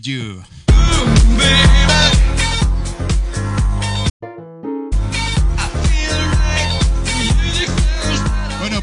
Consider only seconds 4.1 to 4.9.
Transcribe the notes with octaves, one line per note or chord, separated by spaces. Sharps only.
F4 A#4 D5 F5
E3
C#4 D#4 G#4 A4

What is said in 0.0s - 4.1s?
You.